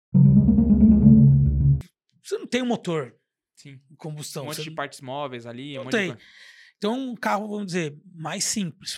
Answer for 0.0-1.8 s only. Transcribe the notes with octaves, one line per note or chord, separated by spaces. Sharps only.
C#3 F#3
C#2 G3
G#3
C#2 A#3
C#2 A#3
C#2 G#3
A3
C#2 G#3
C#3 A3
C#3
C#2
C#2
C#3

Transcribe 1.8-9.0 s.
você não tem um motor Sim. de combustão. um monte de partes móveis ali. Não um de tem. coisa. Então, um carro, vamos dizer, mais simples.